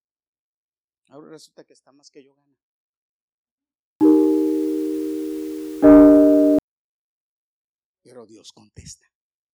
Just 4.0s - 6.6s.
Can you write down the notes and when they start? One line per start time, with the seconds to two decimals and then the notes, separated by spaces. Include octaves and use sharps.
4.01 D#4 G4 A#4
5.83 D4 G4 A#4 D#5